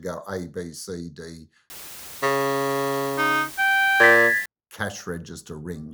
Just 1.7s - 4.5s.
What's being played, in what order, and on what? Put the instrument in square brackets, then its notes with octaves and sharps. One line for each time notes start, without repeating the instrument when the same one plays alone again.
[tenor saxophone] C#3
[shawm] D#4
G5
[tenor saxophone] A#2 [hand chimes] G#6 A6 B6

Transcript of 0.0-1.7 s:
go A, B, C, D,